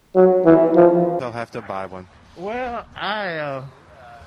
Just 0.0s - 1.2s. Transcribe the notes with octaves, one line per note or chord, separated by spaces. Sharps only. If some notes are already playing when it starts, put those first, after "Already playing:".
F#3
E3
F3